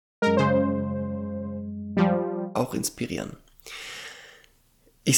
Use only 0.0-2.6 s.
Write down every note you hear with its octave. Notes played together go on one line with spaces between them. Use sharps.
F#2 G#3 A#4
C#3 C5
F3 G3